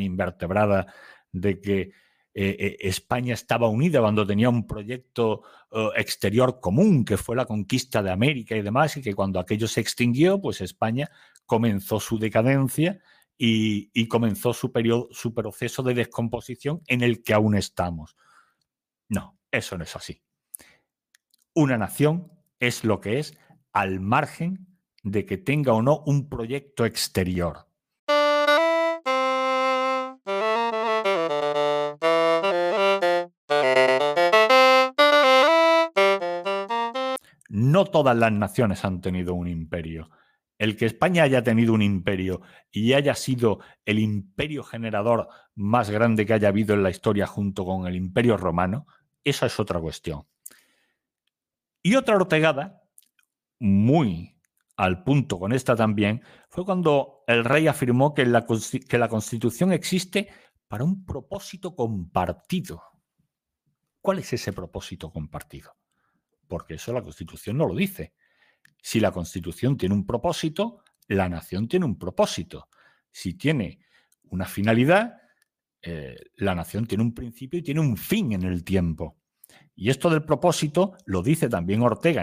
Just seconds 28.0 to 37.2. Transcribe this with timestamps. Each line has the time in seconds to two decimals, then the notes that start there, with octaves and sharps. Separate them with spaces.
28.09 D4
28.47 D4
28.58 E4
29.07 C4
30.28 G3
30.41 A3
30.56 A#3
30.72 A3
30.84 A#3
30.88 A3
31.05 G3
31.17 E3
31.29 D3
31.41 D3
31.54 D3
32.03 E3
32.43 G3
32.51 F3
32.72 A3
32.77 G3
33.02 F3
33.50 D3
33.62 C3
33.75 C3
33.88 C3
34.00 D3
34.16 F3
34.33 A3
34.49 C4
34.99 D4
35.11 D4
35.23 C4
35.43 D4
35.48 E4
35.97 G3
36.21 F3
36.45 G3
36.70 A#3
36.95 C4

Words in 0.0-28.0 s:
invertebrada, de que eh, eh, España estaba unida cuando tenía un proyecto eh, exterior común, que fue la conquista de América y demás, y que cuando aquello se extinguió, pues España comenzó su decadencia y, comenzó su, su proceso de descomposición en el que aún estamos. No, eso no es así. Una nación es lo que es al margen de que tenga o no un proyecto exterior.